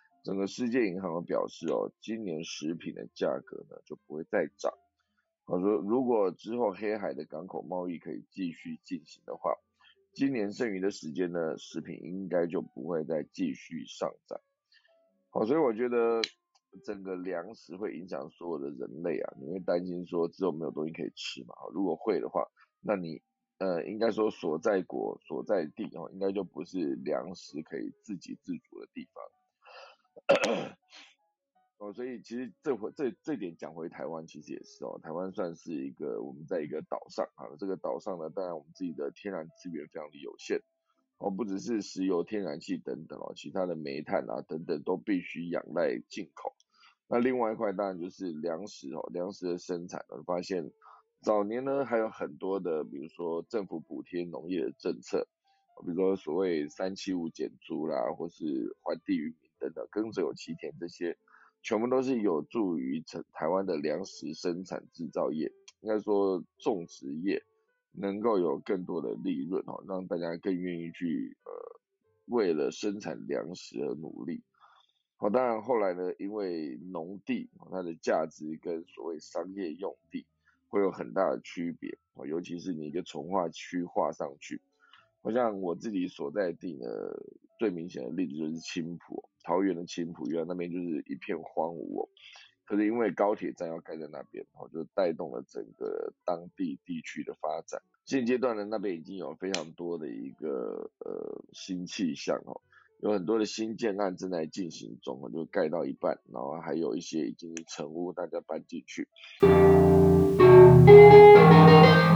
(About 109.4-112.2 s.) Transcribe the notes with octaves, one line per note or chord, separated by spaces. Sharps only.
F2 D3 G4
E2 C3 F#4
G#4
G#4
G#2 E3 A#4
A#4
A#4
C5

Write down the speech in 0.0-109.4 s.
整个世界银行表示哦，今年食品的价格呢就不会再涨。好说，如果之后黑海的港口贸易可以继续进行的话，今年剩余的时间呢，食品应该就不会再继续上涨。好，所以我觉得整个粮食会影响所有的人类啊，你会担心说之后没有东西可以吃嘛？如果会的话，那你呃应该说所在国所在地哦，应该就不是粮食可以自给自足的地方。哦，所以其实这回这这点讲回台湾，其实也是哦，台湾算是一个我们在一个岛上啊，这个岛上呢，当然我们自己的天然资源非常的有限，哦，不只是石油、天然气等等哦，其他的煤炭啊等等都必须仰赖进口。那另外一块当然就是粮食哦，粮食的生产，我发现早年呢还有很多的，比如说政府补贴农业的政策，比如说所谓三七五减租啦，或是还地于民等等，耕者有其田这些。全部都是有助于成台湾的粮食生产制造业，应该说种植业能够有更多的利润哦，让大家更愿意去呃为了生产粮食而努力。好，当然后来呢，因为农地它的价值跟所谓商业用地会有很大的区别哦，尤其是你一个从化区划上去。好像我自己所在地呢，最明显的例子就是青浦，桃园的青浦，原来那边就是一片荒芜。可是因为高铁站要盖在那边，哦，就带动了整个当地地区的发展。现阶段呢，那边已经有非常多的一个呃新气象哦，有很多的新建案正在进行中，就盖到一半，然后还有一些已经成屋，大家搬进去。